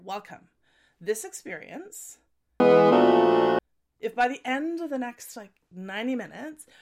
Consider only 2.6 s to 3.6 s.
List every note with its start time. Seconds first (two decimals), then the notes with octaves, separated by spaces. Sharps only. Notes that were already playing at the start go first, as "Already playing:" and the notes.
Already playing: E3 G#3 B3
2.90 A#2 F3 A3 D4 F#4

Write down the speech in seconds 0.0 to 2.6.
Welcome. This experience.